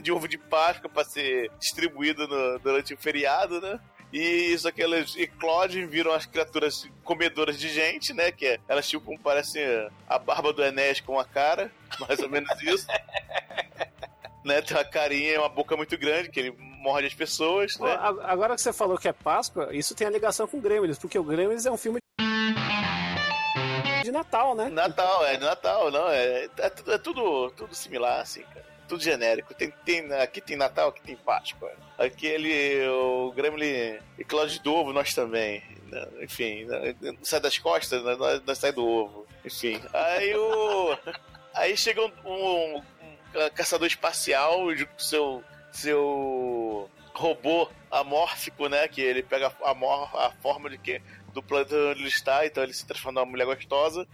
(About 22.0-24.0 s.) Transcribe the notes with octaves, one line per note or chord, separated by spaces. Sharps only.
A3
C2
G#3
F2
D5
A5
C3
C#4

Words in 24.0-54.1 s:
de Natal, né? Natal, é de Natal, não, é, é, tudo- é tudo, similar, assim, cara. Tudo genérico. Tem, tem, aqui tem Natal, aqui tem Páscoa. Aqui ele, o Gremlin e Cláudio do Ovo, nós também. Enfim, sai das costas, nós, nós sai do ovo. Enfim, aí o. Aí chega um, um- um caçador espacial junto com seu, seu robô amórfico, né? Que ele pega a, mor- a forma de que do planeta onde ele está, então ele se transforma numa mulher gostosa.